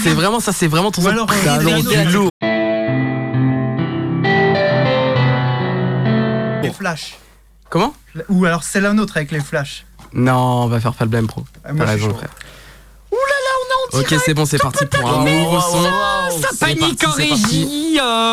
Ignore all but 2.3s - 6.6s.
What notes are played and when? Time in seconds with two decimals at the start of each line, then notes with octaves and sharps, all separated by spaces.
2.42 A3 E4
2.88 C3
3.34 C3
3.79 E3
4.24 A3 G4
4.55 D5
4.70 C3
4.85 C5
5.15 C3 B4
5.60 F#3
6.05 A3